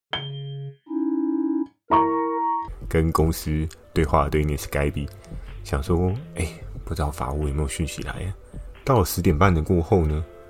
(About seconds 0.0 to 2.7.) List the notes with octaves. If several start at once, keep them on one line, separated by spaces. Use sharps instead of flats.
C#3 G7
C#4 D#4 E4
E4 A#4 A#5 C#6